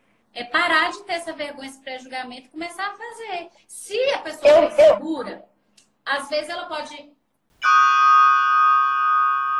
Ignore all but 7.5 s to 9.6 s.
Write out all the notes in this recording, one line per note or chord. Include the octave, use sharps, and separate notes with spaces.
C#6 D#6 F#6 G6 D7 F#7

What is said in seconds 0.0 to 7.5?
É parar de ter essa vergonha, esse pré-julgamento e começar a fazer. Se a pessoa eu, é segura, às vezes ela pode,